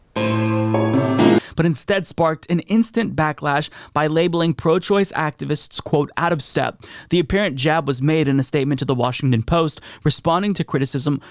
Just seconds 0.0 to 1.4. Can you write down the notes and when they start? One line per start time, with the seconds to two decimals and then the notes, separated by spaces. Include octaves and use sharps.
0.16 A2 C5
0.74 C#5
0.93 C3
1.19 A2 F3 G#3 A#3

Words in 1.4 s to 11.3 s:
but instead sparked an instant backlash by labeling pro choice activists, quote, out of step. The apparent jab was made in a statement to the Washington Post, responding to criticism